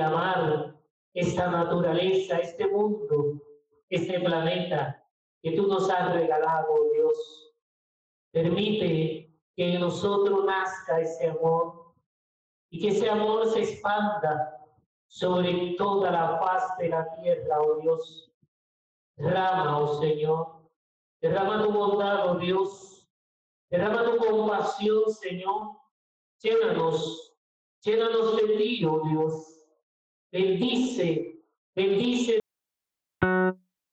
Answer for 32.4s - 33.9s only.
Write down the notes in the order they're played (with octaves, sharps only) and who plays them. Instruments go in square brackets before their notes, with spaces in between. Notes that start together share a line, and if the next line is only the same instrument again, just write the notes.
[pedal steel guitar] F#3 F#4